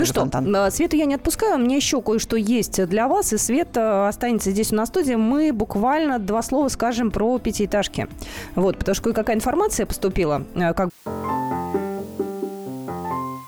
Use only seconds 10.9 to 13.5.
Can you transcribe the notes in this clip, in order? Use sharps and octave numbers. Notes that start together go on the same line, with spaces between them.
F1
C6
C3 A5
F2
G3
F1
G3
G3
C3
F2
A5
C3 C6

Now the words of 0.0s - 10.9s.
ну что, фонтан. Э, Свету я не отпускаю, у меня еще кое-что есть для вас, и Света останется здесь у нас в студии. Мы буквально два слова скажем про пятиэтажки. Вот, потому что кое-какая информация поступила, э, как